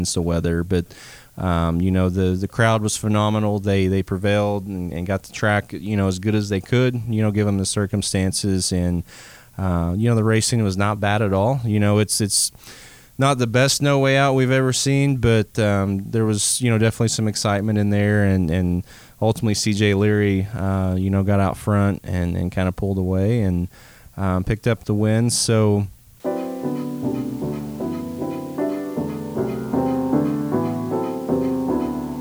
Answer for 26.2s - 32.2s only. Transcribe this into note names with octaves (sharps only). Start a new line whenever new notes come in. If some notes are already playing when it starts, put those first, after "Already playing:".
F#3 C4 E4 B4 D5
D3 F#3 B3
C2 B2 A3 D4 G4
D2 D3 A3 D4 F#4
F#2 E3 B3 E4 B4
D3 F#3 C4 E4 B4
G3 D4 F#4 B4 E5
E2 D3 A3 D4
C2 C3 F#3 A3
E2 C3 F#3 C4
E2 D3 A3 D4
A2 E3 B3 F#4
F#3 C4 E4 A4
E2 C3 F#3 C4 G4
D2 D3 F#3 B3 E4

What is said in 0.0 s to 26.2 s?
The weather, but. Um, you know the the crowd was phenomenal. They they prevailed and, and, got the track you know as good as they could. You know, given the circumstances, and uh, you know the racing was not bad at all. You know it's it's not the best no way out we've ever seen, but um, there was you know definitely some excitement in there, and and ultimately CJ Leary uh, you know got out front and and kind of pulled away and um, picked up the win. So